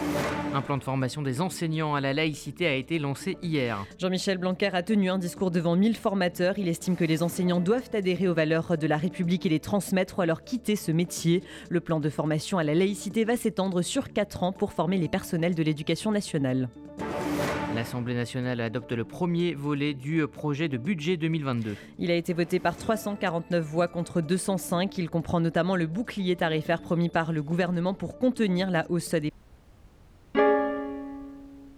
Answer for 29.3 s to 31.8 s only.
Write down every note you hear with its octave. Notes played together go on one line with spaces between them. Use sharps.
C#4 G#4 D5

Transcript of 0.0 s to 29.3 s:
Un plan de formation des enseignants à la laïcité a été lancé hier. Jean-Michel Blanquer a tenu un discours devant 1000 formateurs. Il estime que les enseignants doivent adhérer aux valeurs de la République et les transmettre ou alors quitter ce métier. Le plan de formation à la laïcité va s'étendre sur 4 ans pour former les personnels de l'éducation nationale. L'Assemblée nationale adopte le premier volet du projet de budget 2022. Il a été voté par 349 voix contre 205. Il comprend notamment le bouclier tarifaire promis par le gouvernement pour contenir la hausse des